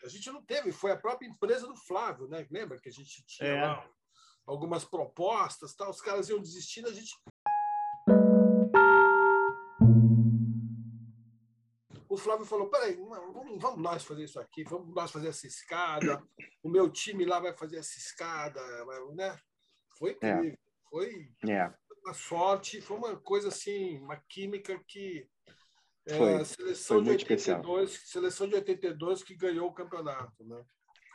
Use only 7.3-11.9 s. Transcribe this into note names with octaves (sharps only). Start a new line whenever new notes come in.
G#5
G3 A3 B4 D#5
G4 A5 A#5 F6
A#2 A3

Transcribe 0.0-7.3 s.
A gente não teve, foi a própria empresa do Flávio, né? Lembra que a gente tinha é. lá algumas propostas, tá? os caras iam desistindo, a gente,